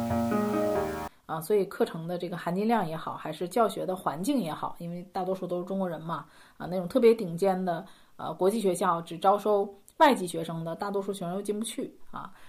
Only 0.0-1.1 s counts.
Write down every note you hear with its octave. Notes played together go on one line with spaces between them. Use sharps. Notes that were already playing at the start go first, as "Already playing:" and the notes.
Already playing: A#2
A#2
G#3
D#4
D#2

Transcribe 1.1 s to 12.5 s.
啊，所以课程的这个含金量也好，还是教学的环境也好，因为大多数都是中国人嘛啊，那种特别顶尖的呃国际学校只招收。外籍学生的大多数学生又进不去啊，